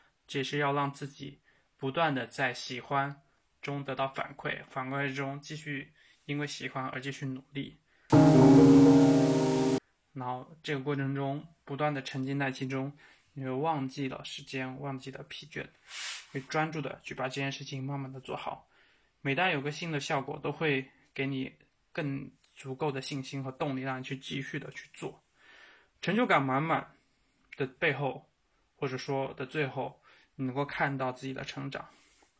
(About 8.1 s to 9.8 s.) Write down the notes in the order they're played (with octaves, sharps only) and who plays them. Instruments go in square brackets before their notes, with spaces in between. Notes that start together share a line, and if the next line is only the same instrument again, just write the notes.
[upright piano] D#3 [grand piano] C#4
[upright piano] C#3 [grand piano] C#4
[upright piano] C3
[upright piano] C#3 [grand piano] C#4
[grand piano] A#4
C#4
A#4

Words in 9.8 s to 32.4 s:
然后这个过程中不断的沉浸在其中。你会忘记了时间，忘记了疲倦，会专注的去把这件事情慢慢的做好。每当有个新的效果，都会给你更足够的信心和动力，让你去继续的去做。成就感满满的背后，或者说的最后，你能够看到自己的成长。